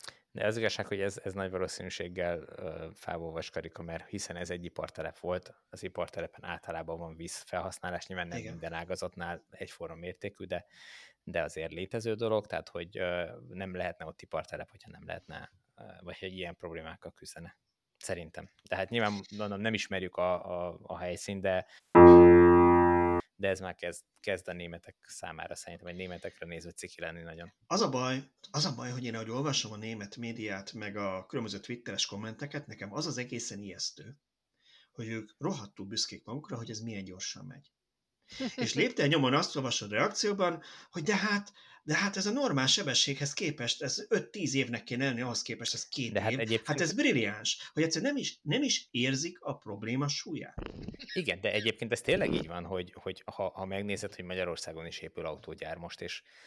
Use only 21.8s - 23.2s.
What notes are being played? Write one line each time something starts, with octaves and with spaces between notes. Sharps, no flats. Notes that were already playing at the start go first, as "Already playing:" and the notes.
F2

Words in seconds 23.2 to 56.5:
de ez már kezd, kezd a németek számára szerintem, vagy németekre nézve ciki lenni nagyon. Az a baj, az a baj, hogy én ahogy olvasom a német médiát, meg a különböző twitteres kommenteket, nekem az az egészen ijesztő, hogy ők rohadtul büszkék magukra, hogy ez milyen gyorsan megy. És lépte nyomon azt olvasod reakcióban, hogy de hát, de hát ez a normál sebességhez képest, ez 5-10 évnek kéne lenni, ahhoz képest ez két de hát év. Egyébként... Hát ez brilliáns, hogy egyszerűen nem is, nem is érzik a probléma súlyát. Igen, de egyébként ez tényleg így van, hogy, hogy ha, ha megnézed, hogy Magyarországon is épül autógyár most, és